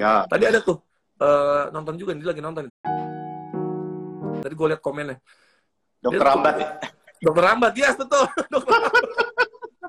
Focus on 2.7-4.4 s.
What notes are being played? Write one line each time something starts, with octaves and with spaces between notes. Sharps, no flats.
D#3 F#3 A#3 F#5 G#5
D#3 F#3 A#3
D#3 G3 A#3